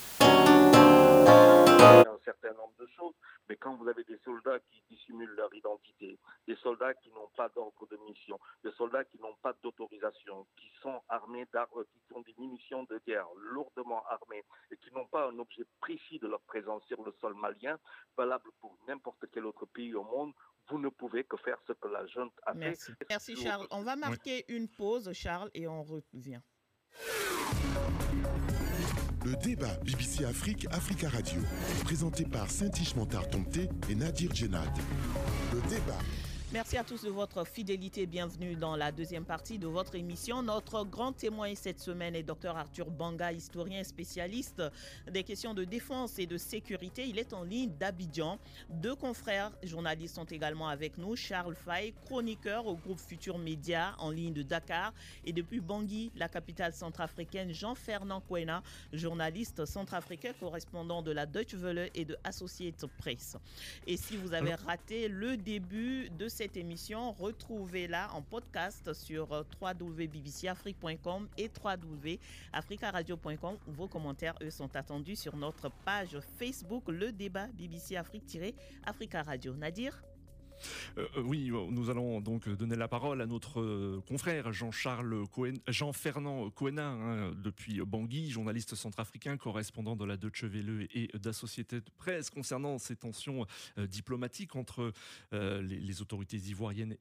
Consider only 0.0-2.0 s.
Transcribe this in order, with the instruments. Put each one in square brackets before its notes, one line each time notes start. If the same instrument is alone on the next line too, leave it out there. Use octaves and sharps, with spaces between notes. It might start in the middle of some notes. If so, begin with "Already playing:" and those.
[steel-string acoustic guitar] D#2 D3 F#3 [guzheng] C#4
[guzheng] D4
[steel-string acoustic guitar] D#2 D3 F#3 [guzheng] C4
[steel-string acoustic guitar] A#2 F3 G#3 C#4 F4
[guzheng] C4
[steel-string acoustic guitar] A#2 F3 G#3 C#4 F4 [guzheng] B3